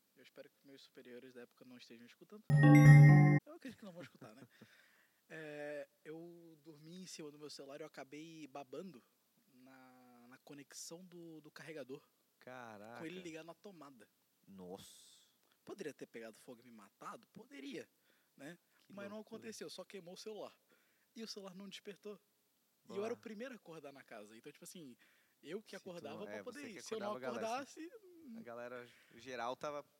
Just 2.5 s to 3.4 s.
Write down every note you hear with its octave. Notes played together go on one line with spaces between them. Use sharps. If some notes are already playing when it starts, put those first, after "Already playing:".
Already playing: D3 A#3 A#6
D4
C7
D3 A#6
G3